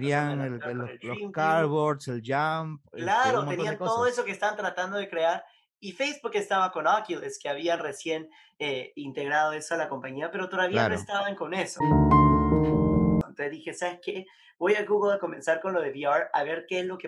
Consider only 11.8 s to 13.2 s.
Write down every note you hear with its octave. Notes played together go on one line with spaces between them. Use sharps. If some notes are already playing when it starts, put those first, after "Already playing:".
Already playing: D3 D#3 A#5
D2
D3 C6
D3
D#3
F1
F1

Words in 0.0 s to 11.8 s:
Tenían los, cardboards, el Jump. Este, claro, tenían todo eso que estaban tratando de crear y Facebook estaba con Oculus, que había recién eh, integrado eso a la compañía, pero todavía no estaban con eso.